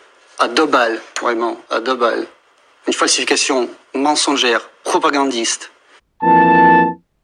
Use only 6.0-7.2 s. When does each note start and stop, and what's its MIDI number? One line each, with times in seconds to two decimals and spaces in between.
6.22 6.87 41
6.22 6.87 52
6.22 6.87 58
6.22 6.87 81